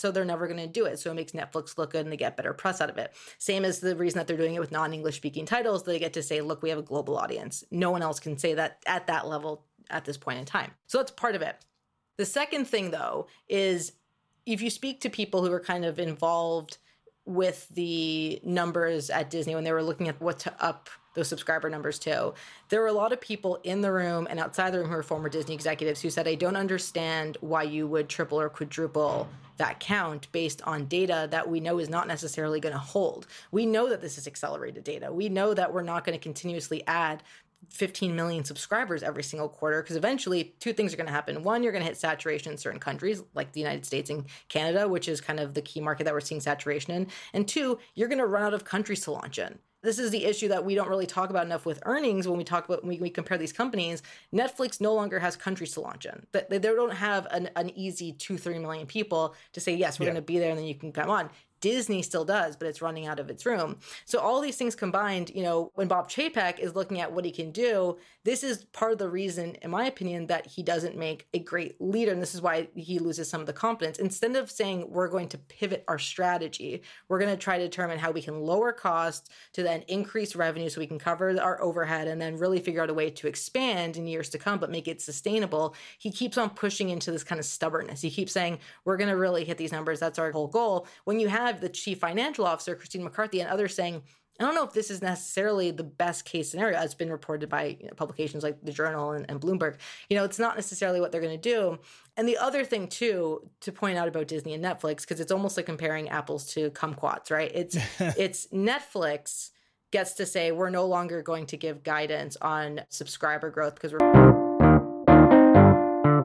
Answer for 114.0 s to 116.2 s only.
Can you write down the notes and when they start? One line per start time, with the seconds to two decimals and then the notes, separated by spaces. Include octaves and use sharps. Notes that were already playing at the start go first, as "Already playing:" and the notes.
Already playing: D4 F4
114.14 C2 C3 D#3
114.60 D#2 D#3
115.08 D#2 D#3 D4 F4
115.31 C4 D#4
115.55 G1 G2 D3 D4 F4
116.04 D3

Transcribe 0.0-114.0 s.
So they're never going to do it. So it makes Netflix look good and they get better press out of it. Same as the reason that they're doing it with non English speaking titles, they get to say, look, we have a global audience. No one else can say that at that level at this point in time. So that's part of it. The second thing, though, is if you speak to people who are kind of involved with the numbers at Disney when they were looking at what to up those subscriber numbers too. There were a lot of people in the room and outside the room who were former Disney executives who said, I don't understand why you would triple or quadruple that count based on data that we know is not necessarily going to hold. We know that this is accelerated data. We know that we're not going to continuously add 15 million subscribers every single quarter because eventually two things are going to happen. One, you're going to hit saturation in certain countries like the United States and Canada, which is kind of the key market that we're seeing saturation in. And two, you're going to run out of countries to launch in this is the issue that we don't really talk about enough with earnings when we talk about when we, we compare these companies. Netflix no longer has countries to launch in. They, they don't have an, an easy two, three million people to say, yes, we're yeah. going to be there and then you can come on. Disney still does, but it's running out of its room. So all these things combined, you know, when Bob Chapek is looking at what he can do, this is part of the reason, in my opinion, that he doesn't make a great leader. And this is why he loses some of the confidence. Instead of saying we're going to pivot our strategy, we're going to try to determine how we can lower costs to then increase revenue so we can cover our overhead and then really figure out a way to expand in years to come, but make it sustainable. He keeps on pushing into this kind of stubbornness. He keeps saying, we're going to really hit these numbers. That's our whole goal. When you have the chief financial officer, Christine McCarthy, and others saying, I don't know if this is necessarily the best case scenario. It's been reported by you know, publications like the Journal and, and, Bloomberg. You know, it's not necessarily what they're going to do. And the other thing too to point out about Disney and Netflix, because it's almost like comparing apples to kumquats, right? It's it's Netflix gets to say we're no longer going to give guidance on subscriber growth because we're